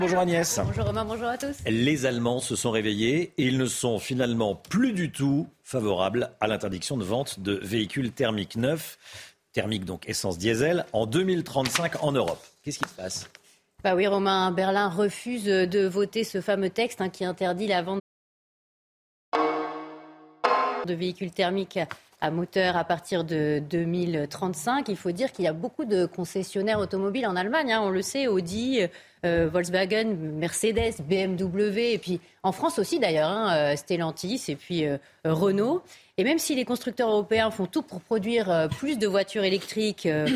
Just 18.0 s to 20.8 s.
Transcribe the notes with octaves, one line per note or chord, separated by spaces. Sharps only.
D#3 F#4
G#3 B3 C4